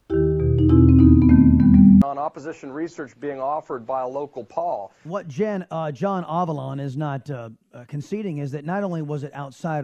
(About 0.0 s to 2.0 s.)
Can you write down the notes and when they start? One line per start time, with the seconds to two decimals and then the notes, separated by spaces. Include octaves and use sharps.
0.10 D#2 D#3 E4 G4
0.40 E2 B2
0.59 D#4
0.70 E2 B2 C4 E4
0.89 C4
0.99 D#2 D#3 B3 D#4
1.22 B3
1.29 D#2 D#3 A3 C4
1.60 D#2 D#3 G3 B3
1.74 G3 B3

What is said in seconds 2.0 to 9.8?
on opposition research being offered by a local Paul. What Jen, uh, John Avlon is not uh, uh, conceding is that not only was it outside